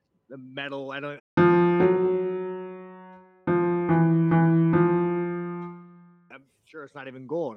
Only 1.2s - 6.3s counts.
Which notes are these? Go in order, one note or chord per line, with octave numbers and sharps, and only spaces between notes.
F3
F#3
F3
E3
E3
F3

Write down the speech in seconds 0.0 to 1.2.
the metal. I don't.